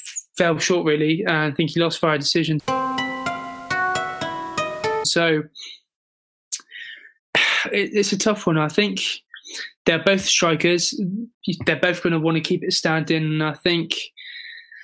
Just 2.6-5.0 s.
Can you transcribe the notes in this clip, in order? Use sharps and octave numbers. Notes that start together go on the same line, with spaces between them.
C4
B5
F5
F#4
E5
E4
D#5
A4